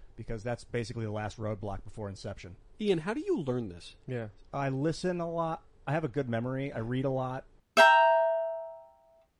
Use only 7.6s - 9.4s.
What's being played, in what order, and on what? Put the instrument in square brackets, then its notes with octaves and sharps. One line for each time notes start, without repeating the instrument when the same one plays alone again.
[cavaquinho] E5 G5 A#5